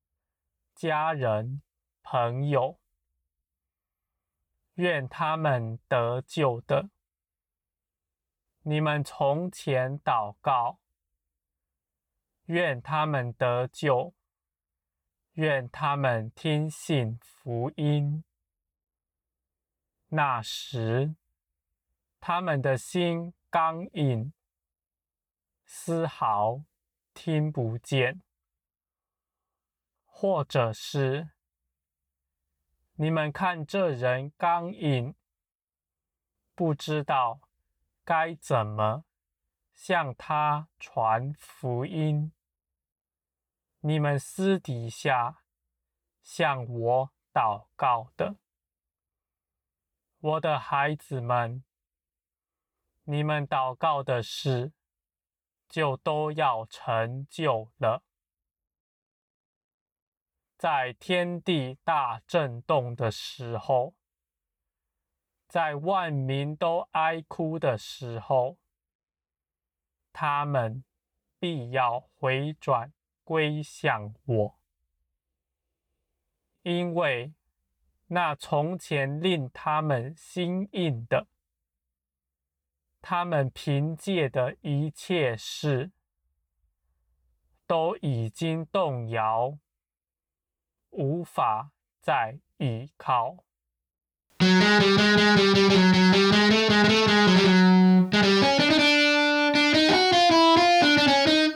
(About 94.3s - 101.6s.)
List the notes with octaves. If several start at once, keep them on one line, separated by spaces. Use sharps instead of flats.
F#3
G#3
G3
G#3
G#3
G3
G3
G3
F#3
F#3
G3
G#3
A3
G#3
G#3
A3
G#3
F#3
G3
F#3
G#3
G3
C#4
D4
D#4
D4
D4
D#4
G4
F#4
F4
E4
F4
D4
D4
C#4
D#4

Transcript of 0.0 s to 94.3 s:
家人、朋友，愿他们得救的。你们从前祷告，愿他们得救，愿他们听信福音。那时，他们的心刚硬，丝毫听不见；或者是你们看这人刚硬，不知道该怎么向他传福音，你们私底下向我祷告的。我的孩子们，你们祷告的事就都要成就了。在天地大震动的时候，在万民都哀哭的时候，他们必要回转归向我，因为。那从前令他们心硬的，他们凭借的一切事，都已经动摇，无法再依靠。